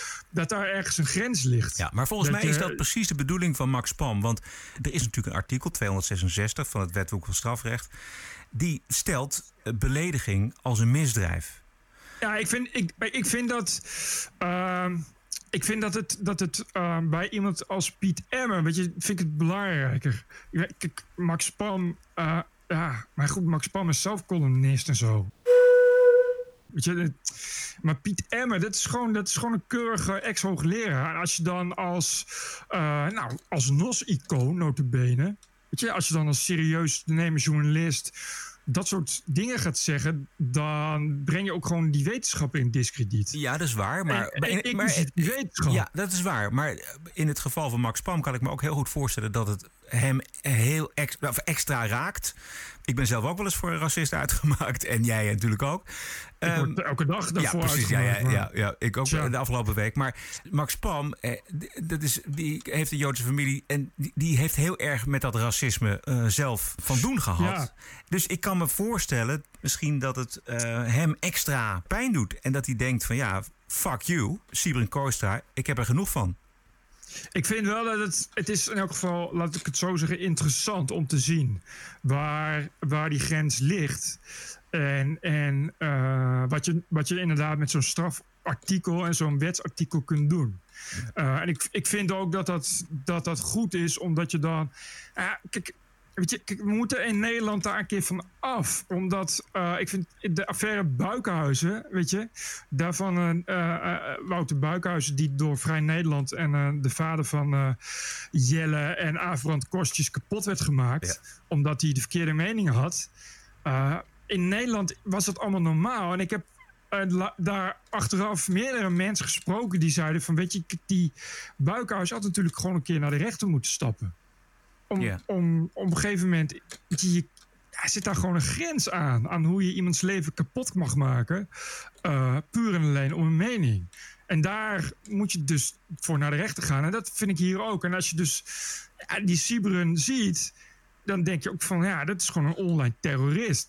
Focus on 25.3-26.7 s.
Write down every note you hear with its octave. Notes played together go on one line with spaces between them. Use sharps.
B4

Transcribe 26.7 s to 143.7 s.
Weet je, maar Piet Emmer, dat is gewoon, dat is gewoon een keurige ex-hoogleraar. En als je dan als, eh, nou, als NOS-icoon, notabene, weet je, als je dan als serieus te nemen journalist dat soort dingen gaat zeggen, dan breng je ook gewoon die wetenschap in discrediet. Ja, dat is waar. Maar, En- en maar- wetenschap. Ja, dat is waar. Maar in het geval van Max Pam kan ik me ook heel goed voorstellen dat het hem heel ex- of extra raakt. Ik ben zelf ook wel eens voor een racist uitgemaakt. En jij natuurlijk ook. Ik Ehm, word elke dag daarvoor Ja, precies. Ja, ja, ja, ik ook de afgelopen week. Maar Max Pam, eh, dat is, die heeft een Joodse familie. En die, die heeft heel erg met dat racisme eh, zelf van doen gehad. Ja. Dus ik kan me voorstellen, misschien dat het eh, hem extra pijn doet. En dat hij denkt van ja, fuck you, Sibren Kooistra. Ik heb er genoeg van. Ik vind wel dat het, het is in elk geval, laat ik het zo zeggen, interessant om te zien waar, waar die grens ligt. En, en eh, wat, je, wat je inderdaad met zo'n strafartikel en zo'n wetsartikel kunt doen. Eh, en ik, ik vind ook dat dat, dat dat goed is, omdat je dan. eh, kijk, Weet je, kijk, we moeten in Nederland daar een keer van af. Omdat eh, ik vind de affaire Buikenhuizen, weet je, daarvan eh, eh, Wouter Buikenhuizen, die door Vrij Nederland en de vader van Jelle en Averand Kostjes kapot werd gemaakt. Omdat hij de verkeerde mening had. In Nederland was dat allemaal normaal. En ik heb daar achteraf meerdere mensen gesproken die zeiden van... weet je, die Buikenhuis had natuurlijk gewoon een keer naar de rechter moeten stappen. Om, om, op een gegeven moment... je, ja, zit daar gewoon een grens aan. Aan hoe je iemands leven kapot mag maken. eh, puur en alleen om een mening. En daar moet je dus voor naar de rechter gaan. En dat vind ik hier ook. En als je dus die Sibren ziet dan denk je ook van ja, dat is gewoon een online terrorist.